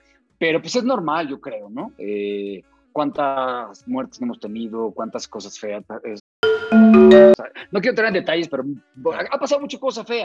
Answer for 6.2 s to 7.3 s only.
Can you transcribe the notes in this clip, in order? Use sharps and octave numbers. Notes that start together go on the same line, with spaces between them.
A4
A3
F#4
D5